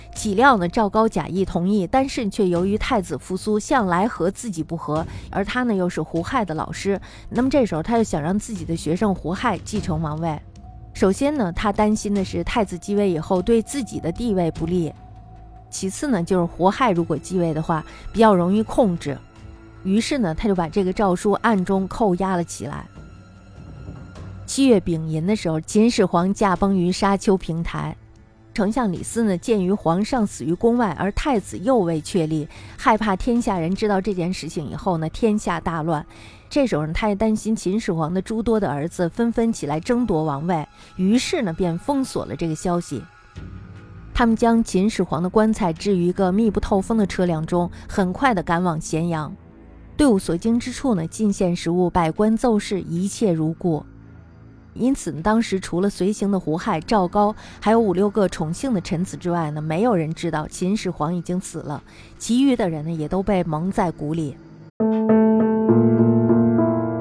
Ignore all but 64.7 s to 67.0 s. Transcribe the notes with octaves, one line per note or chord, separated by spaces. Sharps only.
A3
A3
A3
A#2
A#2
A#2
E4